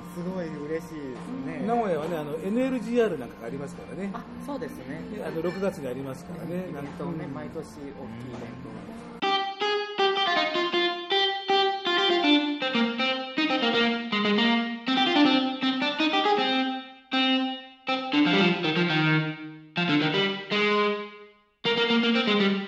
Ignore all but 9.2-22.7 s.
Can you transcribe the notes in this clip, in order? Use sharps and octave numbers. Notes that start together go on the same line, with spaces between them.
G4
G#4
G4
G4
F4
D#4
F4
F4
G4
G4
F4
G4
F4
D4
C4
A#3
C4
D#4
C4
A#3
A#3
G#3
G#3
A#3
C4
G4
F4
D4
C4
C4
D4
D#4
G4
G#4
C4
C4
C4
D3
F3
G3
F3
D#3
F3
D#3
F3
D3
D#3
G3
G#3
A#3
A#3
A#3
A#3
C4
G#3
G3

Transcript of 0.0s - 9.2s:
すごい嬉しいですね。名古屋はねあの NLGR なんかがありますからね。あそうですね。ねあの6月にありますからね。イベントをね毎年大きいイベント